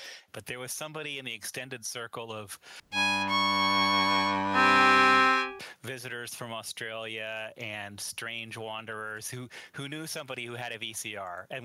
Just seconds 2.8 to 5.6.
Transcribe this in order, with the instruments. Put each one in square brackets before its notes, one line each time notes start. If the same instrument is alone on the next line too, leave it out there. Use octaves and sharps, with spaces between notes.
[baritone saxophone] G2 [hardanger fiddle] G#5
[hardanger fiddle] C#6
[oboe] C4 [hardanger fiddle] G4 G#5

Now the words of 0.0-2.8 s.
but there was somebody in the extended circle of